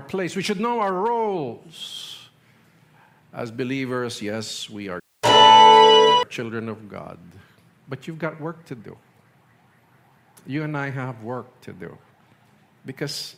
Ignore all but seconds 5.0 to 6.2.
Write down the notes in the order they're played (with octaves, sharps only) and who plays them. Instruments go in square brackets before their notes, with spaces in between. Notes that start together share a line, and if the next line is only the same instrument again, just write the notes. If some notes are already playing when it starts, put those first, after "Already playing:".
[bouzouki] D3 A3 A4 [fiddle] B4 B5